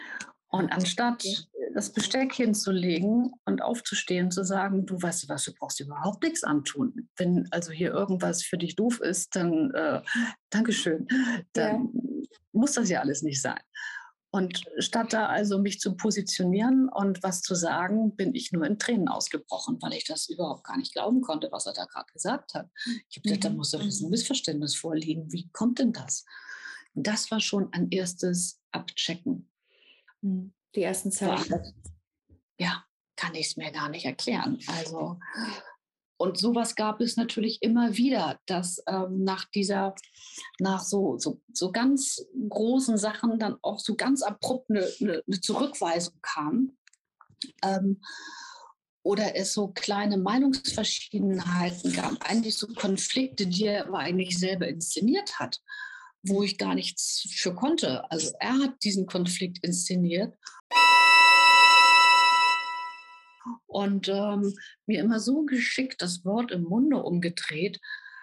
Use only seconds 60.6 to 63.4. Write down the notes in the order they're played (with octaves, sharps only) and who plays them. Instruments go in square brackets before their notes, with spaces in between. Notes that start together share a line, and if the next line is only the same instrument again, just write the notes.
[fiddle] B5 E6